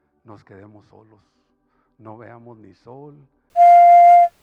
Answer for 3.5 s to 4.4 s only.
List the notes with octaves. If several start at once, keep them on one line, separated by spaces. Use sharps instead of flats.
F5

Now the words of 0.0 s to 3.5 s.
nos quedemos solos. No veamos ni sol